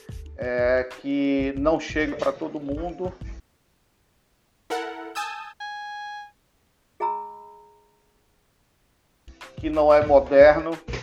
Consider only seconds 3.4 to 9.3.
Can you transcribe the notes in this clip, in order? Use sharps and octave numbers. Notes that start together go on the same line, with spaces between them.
E4 A4 A#4 F#5
G#5 A5 D#6 E6 G6
G#5
G#4 D#5 G#5 A#5 B5 E6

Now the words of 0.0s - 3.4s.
é, que não chega para todo mundo,